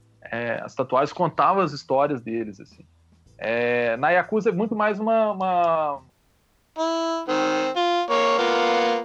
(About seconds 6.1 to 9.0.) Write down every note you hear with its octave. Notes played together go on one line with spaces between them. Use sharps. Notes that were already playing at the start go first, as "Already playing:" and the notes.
E4
D#3 C4
F4
A#3 C#5
A#3 B3 F4